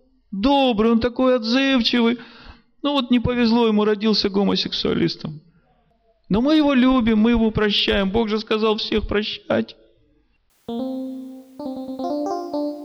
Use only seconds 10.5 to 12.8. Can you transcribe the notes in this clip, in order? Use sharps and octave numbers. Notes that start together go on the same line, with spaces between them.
A#3
C4
D4
C4
C4
C4
C4
F4
D4
G4
F4
D4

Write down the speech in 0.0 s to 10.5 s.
добрый, он такой отзывчивый. Ну вот не повезло ему, родился гомосексуалистом. Но мы его любим, мы его прощаем. Бог же сказал всех прощать.